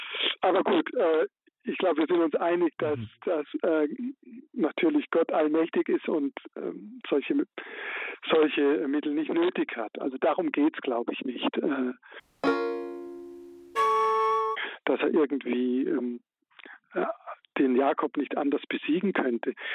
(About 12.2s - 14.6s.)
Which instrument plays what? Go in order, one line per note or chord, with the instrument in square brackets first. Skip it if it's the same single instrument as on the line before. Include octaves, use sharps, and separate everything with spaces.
[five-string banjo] C#4 F4 A#4
[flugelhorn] A4 [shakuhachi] C#6